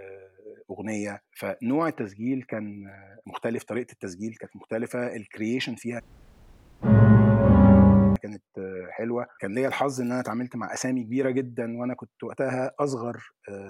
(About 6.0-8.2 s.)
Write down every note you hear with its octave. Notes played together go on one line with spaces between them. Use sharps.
B1 A2 C3 F#3 G#3 A3
D#2 G#2 C3 G3 C#4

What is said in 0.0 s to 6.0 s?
آه، آه، اغنيه فنوع التسجيل كان آه، مختلف طريقة التسجيل كانت مختلفة ال creation فيها